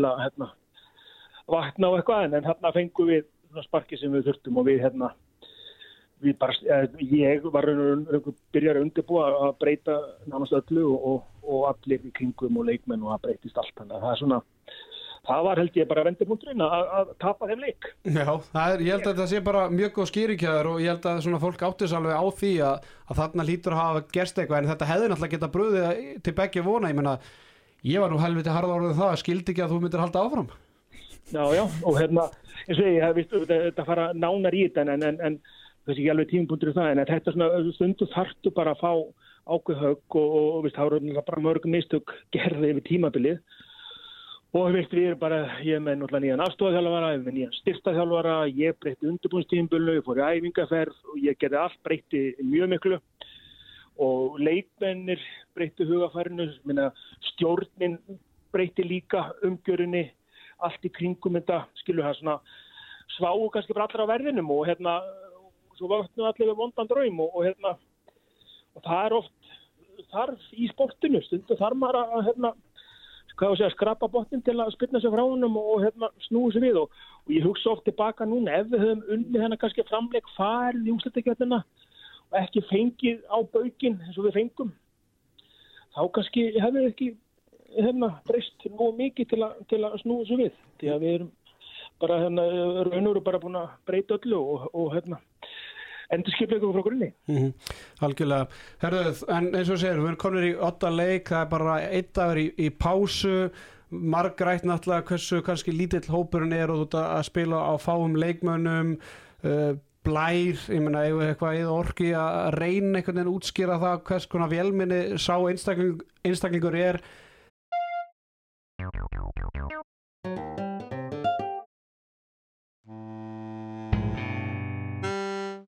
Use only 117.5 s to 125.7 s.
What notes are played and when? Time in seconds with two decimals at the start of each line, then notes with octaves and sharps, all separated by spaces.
117.72 F5
118.79 F#2
118.94 F#1
119.12 F#1
119.36 F1
119.54 C#2
119.70 D#4
120.24 F#3
120.36 D#2
120.58 G3
120.80 B3
120.91 C3
121.12 D3
121.24 F5
121.39 G4
122.86 A2
123.92 A#1 G#2 G#3
124.14 G2 B2
125.03 G3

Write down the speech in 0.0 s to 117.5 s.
að hérna, vakna á eitthvað en, en hérna fengum við sparki sem við þurftum og við hérna við bara, eh, ég var byrjar að undirbúa að breyta nánast öllu og, og allir í kringum og leikmenn og það breytist allt þannig að það er svona það var held ég bara vendipunkturinn að, tapa þeim leik. Já, það er, ég held að það sé bara mjög góð skýringjaður og ég held að svona fólk áttis alveg á því að, að þarna lítur að hafa gerst eitthvað en þetta hefði náttúrulega geta bröðið til begge vona, ég meina ég var nú helviti harða orðið það, skildi ekki að þú myndir halda áfram. Já, já, og hérna, eins og ég hef vist þetta, fara nánar í þetta en, en, en þessi ekki alveg tímapunktur um það en þetta svona stundu þartu bara að fá ákveð högg og, og, og veist, það voru bara mörg mistök gerði yfir tímabilið og veist, við erum bara, ég er með náttúrulega nýjan afstofaþjálfara, ég er með nýjan styrstaþjálfara, ég breytti undirbúinstímbölu, ég fór í æfingaferð og ég gerði allt breytti mjög miklu. Og leikmennir breytti hugafærinu, stjórnin breytti líka umgjörinni, allt í kringum þetta, skilur það svona sváu kannski bara allir á verðinum og hérna, svo vaknum allir við vondan draum og, og hérna, og það er oft þarf í sportinu, stundu þarf maður að hérna, hvað að segja, skrapa botnin til að spilna sér frá húnum og, hérna, snúi sér við og, og ég hugsa oft tilbaka núna ef við höfum unnið hennar kannski framleik farið í úslættakjötnina og ekki fengið á baukinn eins og við fengum þá kannski hefur við ekki hérna breyst nú mikið til, til að snúi sér við. Því að við erum bara hérna, raun og bara búin að breyta öllu og, og hérna endur skipla ykkur frá grunni. Mm Algjörlega, herruð, en eins og segir við erum komin í åtta leik, það er bara einn dagur í, í pásu. Margrætt náttúrulega hversu kannski lítill hópurinn er og þú ert að spila á fáum leikmönnum. Uh, blær, ég meina, ef eitthvað eða orki að reyna einhvern veginn að útskýra það hvers konar vélminni sá einstakling, einstaklingur er?